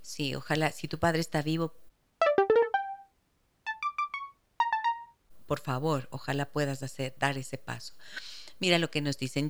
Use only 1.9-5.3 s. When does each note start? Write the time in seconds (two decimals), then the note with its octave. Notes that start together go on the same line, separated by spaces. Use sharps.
2.21 E5
2.26 D5
2.38 G4
2.50 A4
2.56 A#4
2.62 A4
2.74 G5
3.67 A5
3.83 D6
3.98 D6
4.14 C#6
4.60 A#5
4.73 A5
4.84 A#5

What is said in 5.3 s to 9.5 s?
por favor, ojalá puedas hacer, dar ese paso. Mira lo que nos dicen.